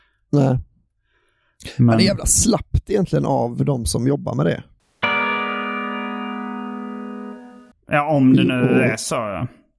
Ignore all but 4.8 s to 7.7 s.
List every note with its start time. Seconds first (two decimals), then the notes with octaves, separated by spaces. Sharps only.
5.03 G#3 B3 A#4 D5